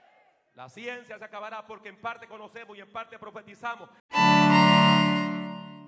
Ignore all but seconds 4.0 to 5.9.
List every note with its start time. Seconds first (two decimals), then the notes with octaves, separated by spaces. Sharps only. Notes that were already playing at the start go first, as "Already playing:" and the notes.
4.14 D3 F#3 A3 D4 A5 B5
4.52 A#5 C6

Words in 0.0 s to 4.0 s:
La ciencia se acabará porque en parte conocemos y en parte profetizamos.